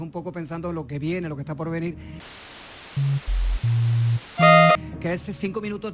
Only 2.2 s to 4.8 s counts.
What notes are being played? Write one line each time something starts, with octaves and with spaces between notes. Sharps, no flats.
C#3
F1
A#2
E3 D#5 F5